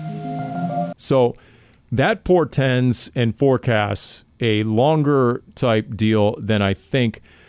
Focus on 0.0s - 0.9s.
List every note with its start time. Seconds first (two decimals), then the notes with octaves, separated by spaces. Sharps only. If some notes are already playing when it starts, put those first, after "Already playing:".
Already playing: D#3 F5
0.09 G#3
0.24 C4
0.39 C3 F5
0.54 F3 F5
0.70 F3 D5